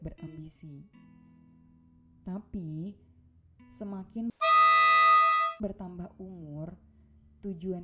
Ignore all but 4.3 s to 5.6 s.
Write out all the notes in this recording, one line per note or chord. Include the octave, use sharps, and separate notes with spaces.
E5 D#6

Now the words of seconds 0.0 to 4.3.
berambisi, tapi semakin